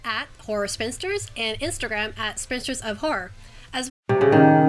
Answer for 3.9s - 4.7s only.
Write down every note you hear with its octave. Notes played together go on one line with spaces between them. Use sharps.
C3
C#3
D#3 C#4